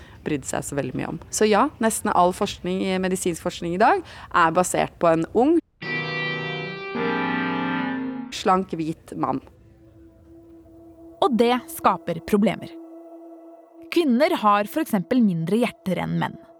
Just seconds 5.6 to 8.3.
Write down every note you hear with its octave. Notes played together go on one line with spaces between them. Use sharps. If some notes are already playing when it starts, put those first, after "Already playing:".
D#3 F#3 B3 G4
F3 G3 A#3 C4 D4 G#4 G#5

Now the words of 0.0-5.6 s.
brydd seg så veldig mye om. Så ja, nesten all forskning i medisinsk forskning i dag er basert på en ung,